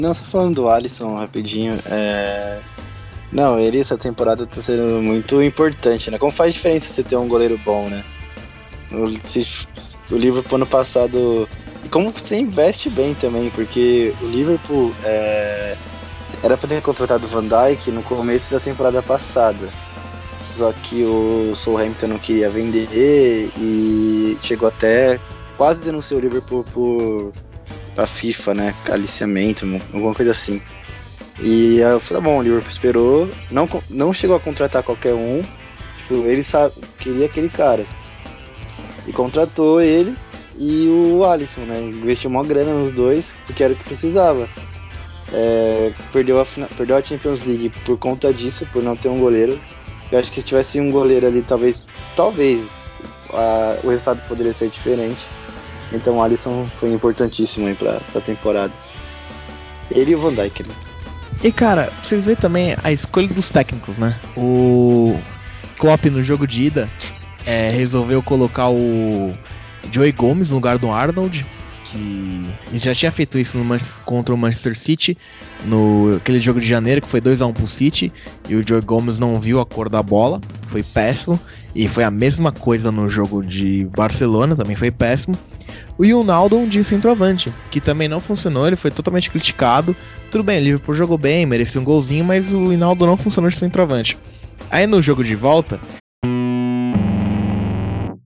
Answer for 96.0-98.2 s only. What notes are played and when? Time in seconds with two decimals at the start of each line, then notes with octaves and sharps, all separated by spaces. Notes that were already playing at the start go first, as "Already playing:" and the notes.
96.24 B2
96.94 E1 G#2 F#3 G#3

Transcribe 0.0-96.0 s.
não, só falando do Alisson rapidinho, é... Não, ele essa temporada tá sendo muito importante, né? Como faz diferença você ter um goleiro bom, né? O, o Liverpool ano passado. E como você investe bem também, porque o Liverpool é, era pra ter contratado o Van Dijk no começo da temporada passada. Só que o Southampton não queria vender e chegou até quase denunciou o Liverpool por a FIFA, né? Aliciamento, alguma coisa assim. E eu falei, bom, o Liverpool esperou, não, não chegou a contratar qualquer um, tipo, ele sabe, queria aquele cara. E contratou ele e o Alisson, né? Investiu uma grana nos dois, porque era o que precisava. É, perdeu, a, perdeu a Champions League por conta disso, por não ter um goleiro. Eu acho que se tivesse um goleiro ali, talvez, talvez a, o resultado poderia ser diferente. Então o Alisson foi importantíssimo aí pra essa temporada. Ele e o Van Dijk, né? E cara, vocês veem também a escolha dos técnicos, né? O Klopp no jogo de ida é, resolveu colocar o Joey Gomes no lugar do Arnold, que já tinha feito isso no contra o Manchester City no aquele jogo de janeiro que foi 2 a 1 pro City e o Joey Gomes não viu a cor da bola, foi péssimo e foi a mesma coisa no jogo de Barcelona, também foi péssimo. O Yunaldo de centroavante, que também não funcionou, ele foi totalmente criticado. Tudo bem, o Liverpool jogou bem, merecia um golzinho, mas o Yunaldo não funcionou de centroavante. Aí no jogo de volta,